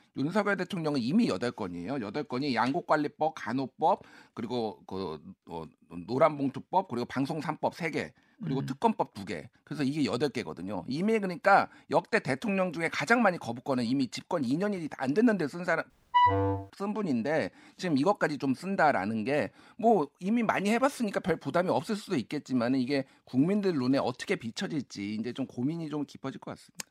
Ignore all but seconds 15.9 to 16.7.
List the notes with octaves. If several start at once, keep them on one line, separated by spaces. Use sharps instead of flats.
B5
G2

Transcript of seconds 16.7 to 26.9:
쓴 분인데 지금 이것까지 좀 쓴다라는 게 뭐 이미 많이 해봤으니까 별 부담이 없을 수도 있겠지만 이게 국민들 눈에 어떻게 비춰질지 이제 좀 고민이 좀 깊어질 것 같습니다.